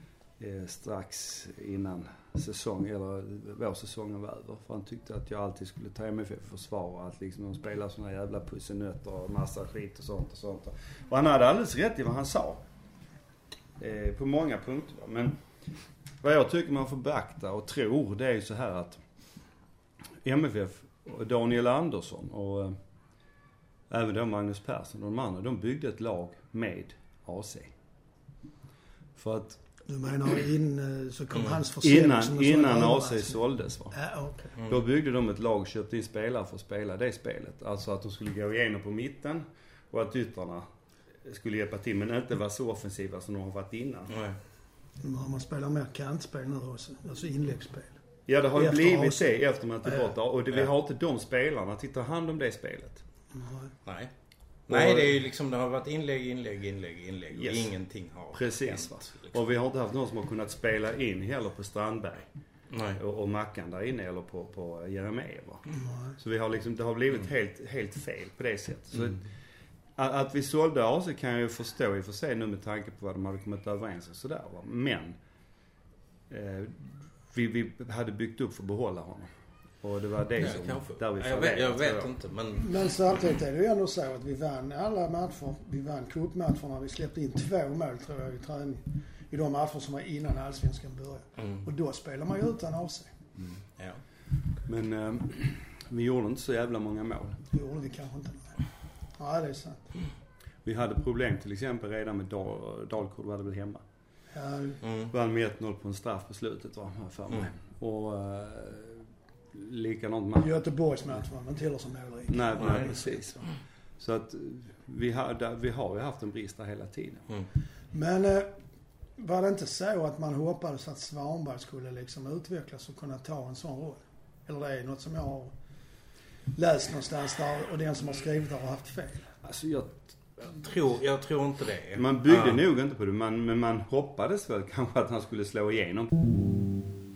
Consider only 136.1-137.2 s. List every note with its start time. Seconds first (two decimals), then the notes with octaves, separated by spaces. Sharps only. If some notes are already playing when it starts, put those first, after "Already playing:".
136.12 E3
136.23 A#2
136.34 G2